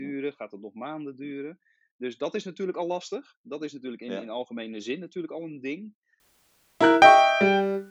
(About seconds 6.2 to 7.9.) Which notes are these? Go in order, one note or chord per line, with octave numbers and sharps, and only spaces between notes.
E4 A#4 F#6
D#5 E5 G5 C#6
G3